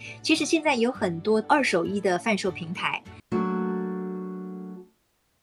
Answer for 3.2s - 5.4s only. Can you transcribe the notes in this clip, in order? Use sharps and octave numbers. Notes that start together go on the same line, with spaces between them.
F#3 A3 A#3 D4 F#4